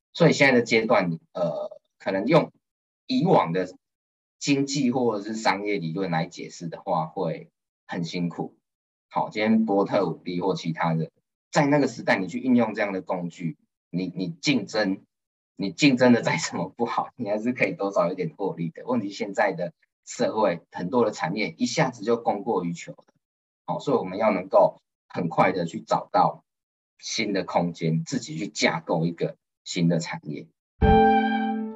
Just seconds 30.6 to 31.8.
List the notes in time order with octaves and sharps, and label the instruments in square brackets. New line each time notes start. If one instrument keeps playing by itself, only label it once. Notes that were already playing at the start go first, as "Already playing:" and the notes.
[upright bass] A3 C4 [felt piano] A4 D5 [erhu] G5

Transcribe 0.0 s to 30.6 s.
所以现在的阶段，呃，可能用以往的经济或者是商业理论来解释的话，会很辛苦。好，今天波特五力或其他的，在那个时代，你去应用这样的工具，你你竞争。你竞争的再怎么不好， 你还是可以多少有点获利的。问题现在的社会很多的产业一下子就供过于求了，好，所以我们要能够很快的去找到新的空间，自己去架构一个新的产业。